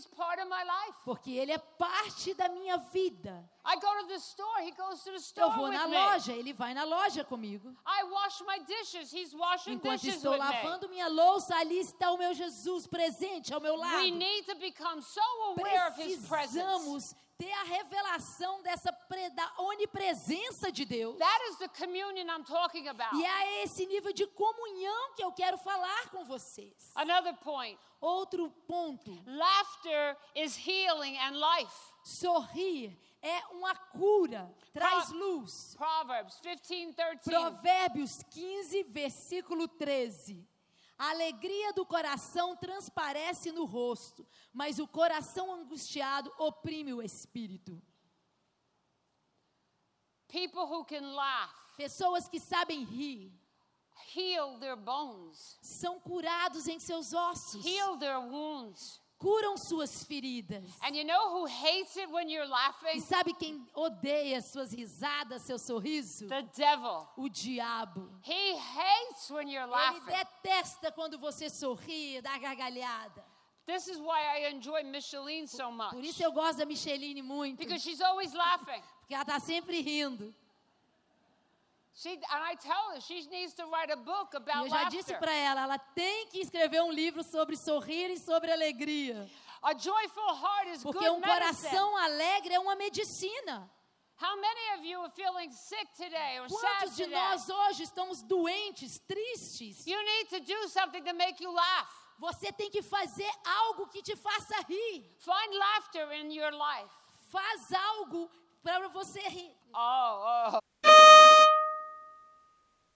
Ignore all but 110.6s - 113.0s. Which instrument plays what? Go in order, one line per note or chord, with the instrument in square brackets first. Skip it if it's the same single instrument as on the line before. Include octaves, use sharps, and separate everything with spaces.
[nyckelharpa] D#5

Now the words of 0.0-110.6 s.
part of my life. porque Ele é parte da minha vida. I go to the store, He goes to the Eu store vou with na me. loja, Ele vai na loja comigo. I wash my dishes, He's washing Enquanto dishes estou with me. lavando minha louça, ali está o meu Jesus presente ao meu lado. We need to become so aware of His presence. Ter a revelação dessa da onipresença de Deus. That is the communion I'm talking about. E é esse nível de comunhão que eu quero falar com vocês. Another point Outro ponto: laughter is healing and life. sorrir é uma cura, traz luz. Proverbs 15 13. Provérbios 15, versículo 13. A alegria do coração transparece no rosto, mas o coração angustiado oprime o espírito. People who can laugh Pessoas que sabem rir heal their bones, são curados em seus ossos, heal their wounds. Curam suas feridas. And you know who hates it when you're E sabe quem odeia suas risadas, seu sorriso? The devil. O diabo. He hates when you're Ele detesta quando você sorri, dá gargalhada. This is why I enjoy Micheline so much. Por isso eu gosto da Micheline muito, Because she's always laughing. porque ela está sempre rindo. She and I tell her she needs to write a book E about eu já disse para ela, ela tem que escrever um livro sobre sorrir e sobre alegria. A joyful heart is Porque good um medicine. coração alegre é uma medicina. How many of you are feeling sick today or sad Quantos de nós hoje estamos doentes, tristes? You need to do something to make you laugh. Você tem que fazer algo que te faça rir. Find laughter in your life. Faz algo para você rir. Oh, oh.